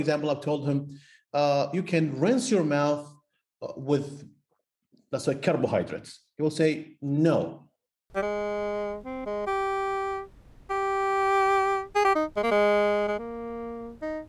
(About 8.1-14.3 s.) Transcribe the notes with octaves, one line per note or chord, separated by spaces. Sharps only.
G3
G#3
C4
G#3
G4
G4
G#4
G4
D#4
G#3
A#3
G#3
G#3
A#3
D#4